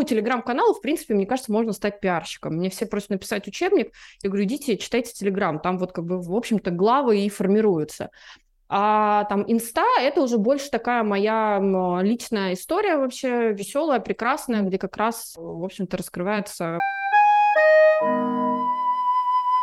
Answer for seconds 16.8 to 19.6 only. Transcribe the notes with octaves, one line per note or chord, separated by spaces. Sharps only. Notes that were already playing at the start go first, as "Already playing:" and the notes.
Already playing: G5
G#5
D#5
D#3 G#3 B3 B5